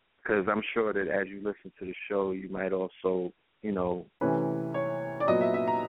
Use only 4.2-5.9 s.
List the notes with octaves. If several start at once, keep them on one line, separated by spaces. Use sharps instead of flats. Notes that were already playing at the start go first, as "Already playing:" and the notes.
C3 E3 A3 C#4 B4
C#5
D5
A#2 F#3 B3 D#5
E5
E5
A#5